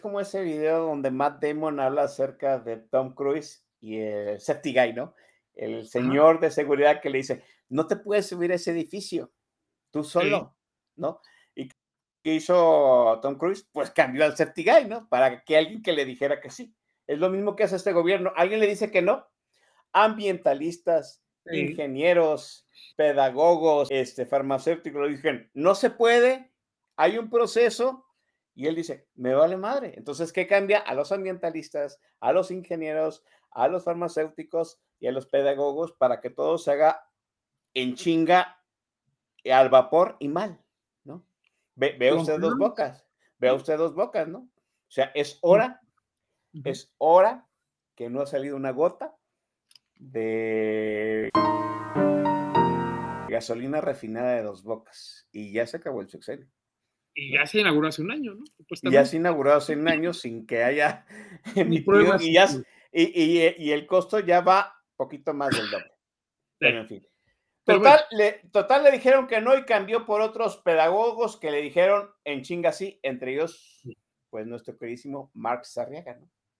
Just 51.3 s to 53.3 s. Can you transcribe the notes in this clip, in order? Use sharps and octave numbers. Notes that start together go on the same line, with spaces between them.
A2 A3 D#4 C6
A#5
D3 G3 D4
A#5
F2 C3 F3 A#3 A#5